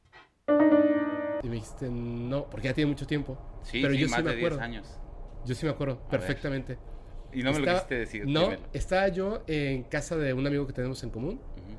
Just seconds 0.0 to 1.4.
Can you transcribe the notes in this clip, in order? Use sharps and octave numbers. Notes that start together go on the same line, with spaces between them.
D4
D#4
D4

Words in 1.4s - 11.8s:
Y me dijiste, no, porque ya tiene mucho tiempo. Sí, Pero sí, yo más sí me de 10 acuerdo. años. Yo sí me acuerdo, ver. perfectamente. Y no me lo quisiste decir. No, dímelo. estaba yo en casa de un amigo que tenemos en común